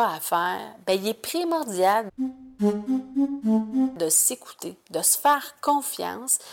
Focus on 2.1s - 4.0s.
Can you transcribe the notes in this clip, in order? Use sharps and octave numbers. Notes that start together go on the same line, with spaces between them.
C4
G#3
C4
C#4
A3
C4